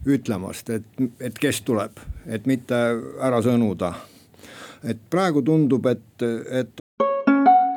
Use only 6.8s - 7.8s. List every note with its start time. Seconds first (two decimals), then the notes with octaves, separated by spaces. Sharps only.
7.00 C#5
7.27 C#4
7.46 F#5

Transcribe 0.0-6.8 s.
ütlemast, et, et kes tuleb, et mitte ära sõnuda. et praegu tundub, et, et